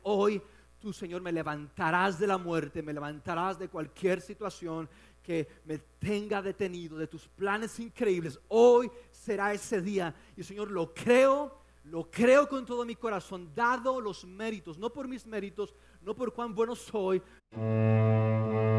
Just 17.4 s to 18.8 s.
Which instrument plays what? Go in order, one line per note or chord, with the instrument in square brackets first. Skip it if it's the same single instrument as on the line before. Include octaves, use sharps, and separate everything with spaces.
[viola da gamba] A2
A2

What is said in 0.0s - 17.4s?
Hoy tú, Señor, me levantarás de la muerte, me levantarás de cualquier situación que me tenga detenido, de tus planes increíbles. Hoy será ese día. Y, Señor, lo creo, lo creo con todo mi corazón, dado los méritos, no por mis méritos, no por cuán bueno soy,